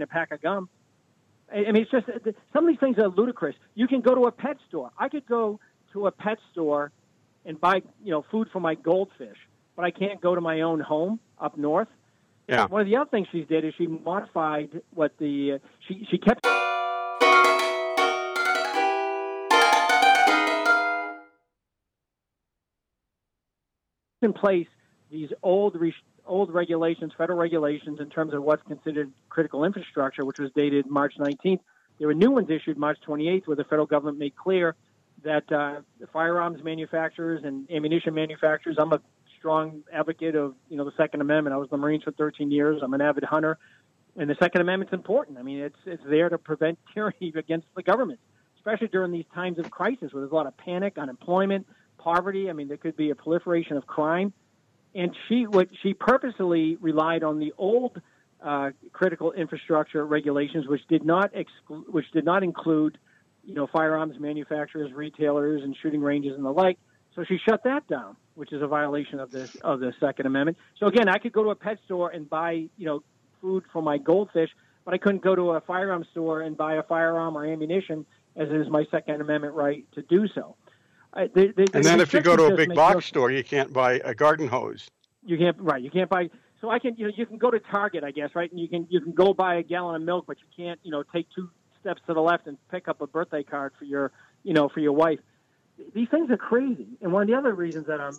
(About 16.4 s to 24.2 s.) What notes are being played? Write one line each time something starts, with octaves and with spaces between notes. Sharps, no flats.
F#4 B4 D5 F5
D#4 F#4 B4 D#5 E5
F5
E5
E5
F#4 A#4 D#5
F5
F#5
E5
G#5
E4 G4 B4
F4 A#4 D#5 A5
G#5
A5
F#5
G5
F#5
D#4 G#4 B4 F5
E5
F5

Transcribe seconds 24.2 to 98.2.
in place these old re- old regulations, federal regulations, in terms of what's considered critical infrastructure, which was dated March 19th. There were new ones issued March 28th, where the federal government made clear that uh, the firearms manufacturers and ammunition manufacturers. I'm a strong advocate of you know the Second Amendment. I was the Marines for 13 years. I'm an avid hunter, and the Second Amendment's important. I mean, it's it's there to prevent tyranny against the government, especially during these times of crisis where there's a lot of panic, unemployment, poverty. I mean, there could be a proliferation of crime and she what she purposely relied on the old uh, critical infrastructure regulations, which did not exclu- which did not include, you know, firearms manufacturers, retailers, and shooting ranges and the like. So she shut that down, which is a violation of this of the Second Amendment. So again, I could go to a pet store and buy, you know, food for my goldfish, but I couldn't go to a firearm store and buy a firearm or ammunition, as it is my Second Amendment right to do so. I, they, they, and then if you go to a big box store, you can't buy a garden hose. You can't right. You can't buy. So I can you know you can go to Target, I guess, right? And you can you can go buy a gallon of milk, but you can't you know take two steps to the left and pick up a birthday card for your you know for your wife. These things are crazy. And one of the other reasons that I'm,